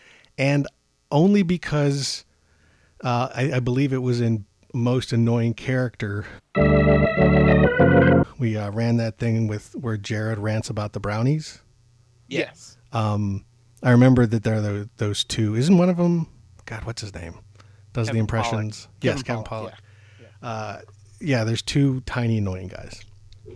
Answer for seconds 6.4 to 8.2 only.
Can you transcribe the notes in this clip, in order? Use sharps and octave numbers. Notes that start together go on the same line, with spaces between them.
D2 D3 G3 E5
D2 D3 F#3
D#5
B4
F#2 C#3 F3 A#3
C5